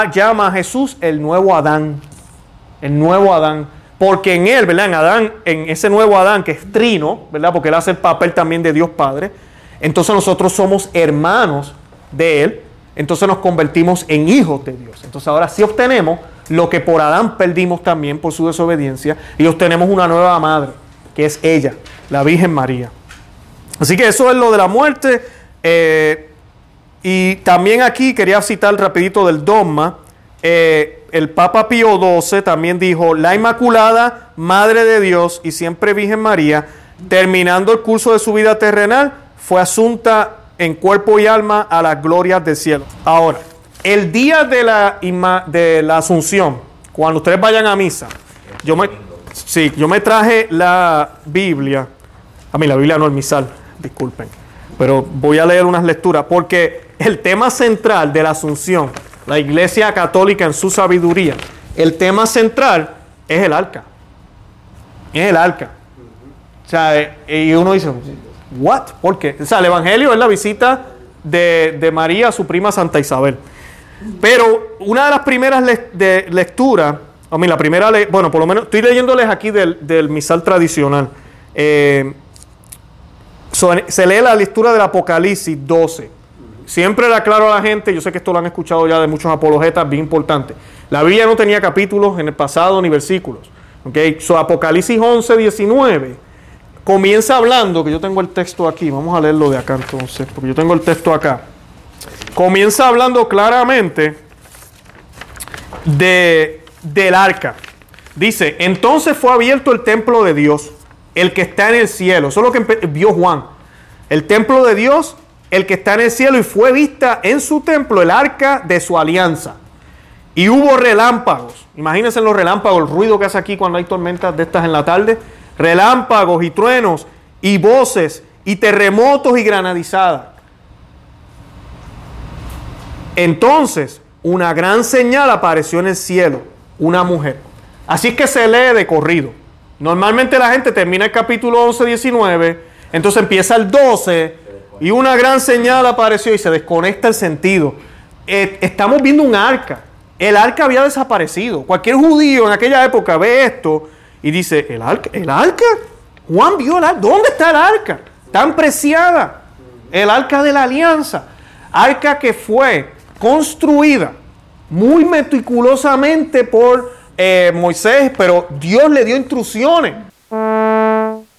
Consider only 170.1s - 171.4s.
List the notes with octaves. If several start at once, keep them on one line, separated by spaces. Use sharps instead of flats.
A3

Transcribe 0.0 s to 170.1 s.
llama a Jesús el nuevo Adán, el nuevo Adán. Porque en él, ¿verdad? En Adán, en ese nuevo Adán que es trino, ¿verdad? Porque él hace el papel también de Dios Padre. Entonces nosotros somos hermanos de él. Entonces nos convertimos en hijos de Dios. Entonces ahora sí obtenemos lo que por Adán perdimos también por su desobediencia. Y obtenemos una nueva madre, que es ella, la Virgen María. Así que eso es lo de la muerte. Eh, y también aquí quería citar rapidito del dogma. Eh, el Papa Pío XII también dijo, la Inmaculada, Madre de Dios y siempre Virgen María, terminando el curso de su vida terrenal, fue asunta en cuerpo y alma a las glorias del cielo. Ahora, el día de la, de la Asunción, cuando ustedes vayan a misa, yo me, sí, yo me traje la Biblia, a mí la Biblia no el misal, disculpen, pero voy a leer unas lecturas, porque el tema central de la Asunción la Iglesia Católica en su sabiduría, el tema central es el arca. Es el arca. O sea, eh, y uno dice, ¿what? ¿Por qué? O sea, el Evangelio es la visita de, María a su prima Santa Isabel. Pero una de las primeras de lecturas, a mí la primera, bueno, por lo menos estoy leyéndoles aquí del, misal tradicional. Eh, se lee la lectura del Apocalipsis 12. Siempre le aclaro a la gente, yo sé que esto lo han escuchado ya de muchos apologetas, bien importante. La Biblia no tenía capítulos en el pasado ni versículos. Okay? So, Apocalipsis 11, 19 comienza hablando, que yo tengo el texto aquí, vamos a leerlo de acá entonces, porque yo tengo el texto acá. Comienza hablando claramente de, del arca. Dice, entonces fue abierto el templo de Dios, el que está en el cielo. Eso es lo que vio Juan. El templo de Dios el que está en el cielo y fue vista en su templo el arca de su alianza. Y hubo relámpagos. Imagínense los relámpagos, el ruido que hace aquí cuando hay tormentas de estas en la tarde. Relámpagos y truenos y voces y terremotos y granadizadas. Entonces, una gran señal apareció en el cielo, una mujer. Así es que se lee de corrido. Normalmente la gente termina el capítulo 11, 19, entonces empieza el 12 y una gran señal apareció y se desconecta el sentido. Eh, estamos viendo un arca. El arca había desaparecido. Cualquier judío en aquella época ve esto y dice, ¿el arca? ¿El arca? Juan vio el arca. ¿Dónde está el arca? Tan preciada. El arca de la alianza. Arca que fue construida muy meticulosamente por eh, Moisés, pero Dios le dio instrucciones